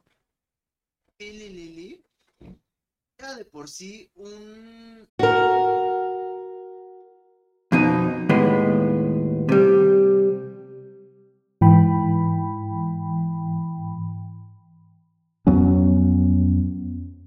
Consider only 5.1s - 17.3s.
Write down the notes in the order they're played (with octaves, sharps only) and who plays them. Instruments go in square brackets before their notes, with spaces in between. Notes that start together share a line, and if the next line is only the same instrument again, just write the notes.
[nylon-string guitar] F#4 A#4
[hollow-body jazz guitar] F2 B2 D#4
D#2 A2 G#3 B3
C3 G3
[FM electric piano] G#2 E3 G5 B5
[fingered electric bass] F2 F#3 B3 C#4